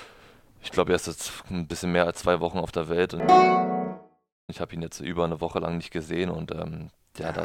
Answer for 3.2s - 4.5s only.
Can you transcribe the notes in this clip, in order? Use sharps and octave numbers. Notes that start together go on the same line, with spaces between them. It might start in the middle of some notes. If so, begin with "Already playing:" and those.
Already playing: E2 D#3 F#3 A3
F#4